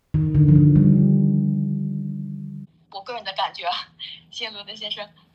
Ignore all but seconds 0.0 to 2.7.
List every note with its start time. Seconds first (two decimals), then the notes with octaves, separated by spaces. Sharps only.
0.14 D#3
0.35 D3
0.48 F3
0.55 D#3
0.76 G3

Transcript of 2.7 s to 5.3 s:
我个人的感觉，谢谢罗德先生。